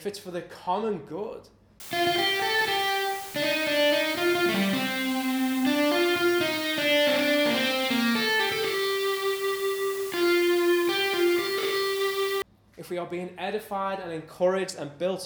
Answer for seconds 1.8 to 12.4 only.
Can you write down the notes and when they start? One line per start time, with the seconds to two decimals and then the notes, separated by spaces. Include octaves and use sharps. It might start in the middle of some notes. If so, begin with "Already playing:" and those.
1.93 F4
2.07 F4
2.18 G4
2.42 A4
2.61 A4
2.68 G4
3.36 D4
3.42 D#4
3.67 D4
3.92 D#4
4.17 F4
4.35 F4
4.49 A3
4.54 G3
4.73 C4
5.66 D4
5.91 F4
6.16 F4
6.41 D#4
6.78 D4
7.07 C4
7.16 D4
7.46 A#3
7.53 C4
7.90 A#3
8.15 A4
8.40 G4
8.52 A4
8.63 G4
10.14 F4
10.89 G4
11.14 F4
11.39 G4
11.58 A4
11.63 G4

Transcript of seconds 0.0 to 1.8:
if it's for the common good,